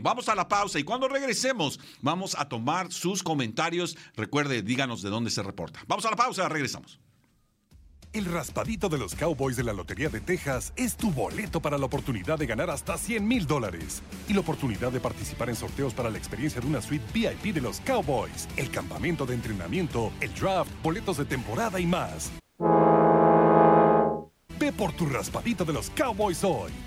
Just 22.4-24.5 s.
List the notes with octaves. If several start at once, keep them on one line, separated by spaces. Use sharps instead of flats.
D#2 E3 A3 G#4 C5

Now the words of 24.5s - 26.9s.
Ve por tu raspadito de los Cowboys hoy.